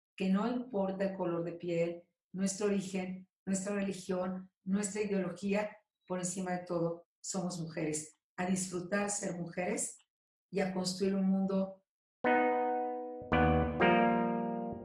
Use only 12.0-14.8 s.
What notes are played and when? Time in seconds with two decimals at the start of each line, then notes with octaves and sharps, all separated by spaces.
12.24 B3 D#4
13.32 D#2 B3 D5
13.80 F3 G3 A#3 A#4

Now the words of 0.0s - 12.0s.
que no importa el color de piel, nuestro origen, nuestra religión, nuestra ideología, por encima de todo, somos mujeres. A disfrutar ser mujeres y a construir un mundo